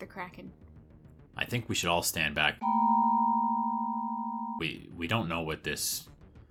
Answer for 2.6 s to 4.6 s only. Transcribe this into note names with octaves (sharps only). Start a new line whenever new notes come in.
A3 A#3 G5 A#5 B5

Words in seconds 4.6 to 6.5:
We we don't know what this